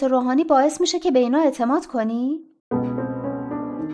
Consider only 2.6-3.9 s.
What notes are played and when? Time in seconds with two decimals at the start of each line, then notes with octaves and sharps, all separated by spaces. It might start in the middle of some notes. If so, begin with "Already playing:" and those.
2.71 C#2 B2 B3
2.98 C4
3.24 C#4
3.51 D4
3.79 D#3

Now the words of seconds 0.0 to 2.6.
روحانی باعث میشه که به اینا اعتماد کنی؟